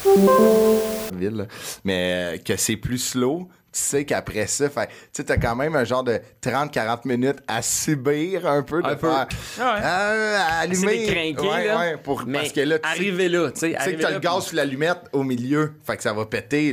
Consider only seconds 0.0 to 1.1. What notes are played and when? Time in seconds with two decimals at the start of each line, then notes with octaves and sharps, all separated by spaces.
0.05 G4
0.16 G3
0.27 C5
0.39 A3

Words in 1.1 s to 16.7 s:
de ville, là, mais que c'est plus slow, tu sais qu'après ça, fait, tu sais, t'as quand même un genre de 30-40 minutes à subir un peu, de Un peu. faire, Ah ouais. ah, à C'est allumer. ouais, là. ouais, pour, mais parce que là, arriver là, tu sais. tu sais que t'as le gaz sur l'allumette au milieu, fait que ça va péter,